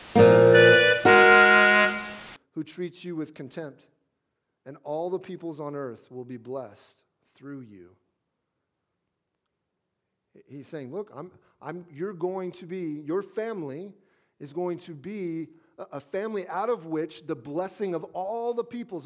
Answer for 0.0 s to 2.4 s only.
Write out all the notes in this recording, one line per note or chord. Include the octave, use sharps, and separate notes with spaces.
A#2 F3 A#3
B4 D5
G#3 F#4 A#4 F6